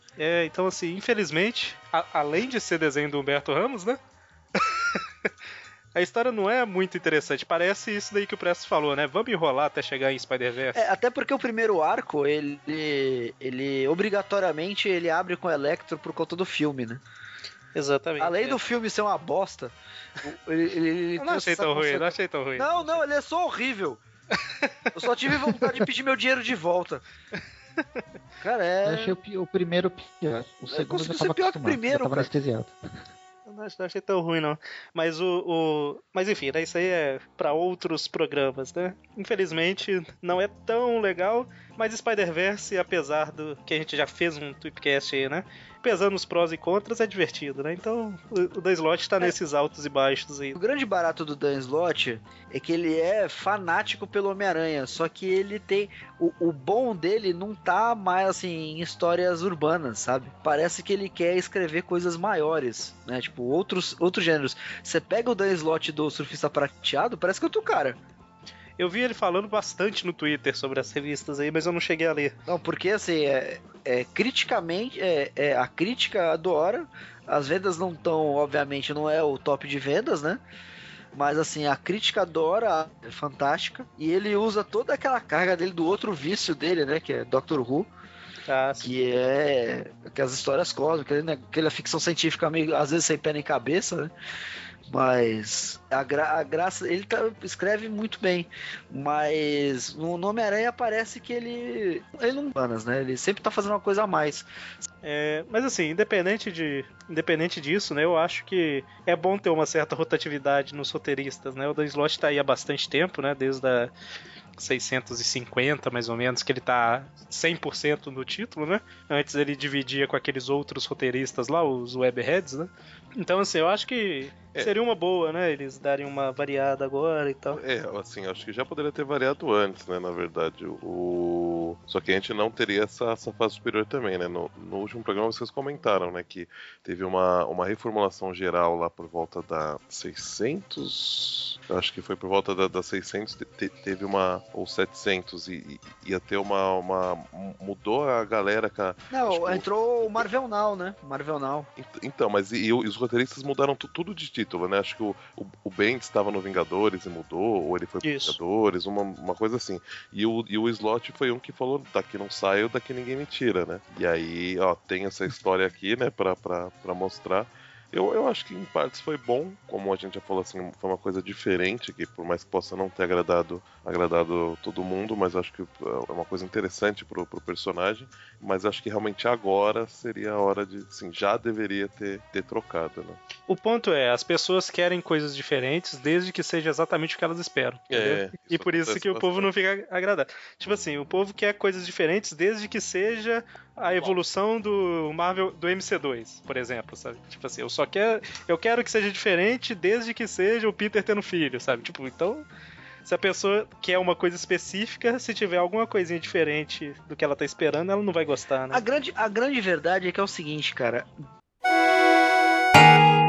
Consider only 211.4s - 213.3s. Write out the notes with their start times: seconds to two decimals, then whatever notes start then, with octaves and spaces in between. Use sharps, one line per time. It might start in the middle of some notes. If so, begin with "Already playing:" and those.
211.65 E4 F#4 B4 F#5
212.74 D#3 A#3 G#4 B4 G#5 D#7 F7